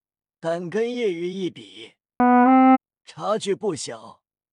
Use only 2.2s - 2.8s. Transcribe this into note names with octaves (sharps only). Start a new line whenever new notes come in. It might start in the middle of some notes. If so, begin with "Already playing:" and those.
Already playing: B3
C4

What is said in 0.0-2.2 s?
但跟叶雨一比，